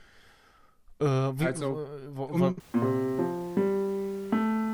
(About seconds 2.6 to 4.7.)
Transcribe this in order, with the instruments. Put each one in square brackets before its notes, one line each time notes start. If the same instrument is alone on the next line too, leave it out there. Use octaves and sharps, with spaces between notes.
[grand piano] A#2
C3
F3
G3
A3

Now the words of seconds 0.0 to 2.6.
Äh, wie, Also, äh, Um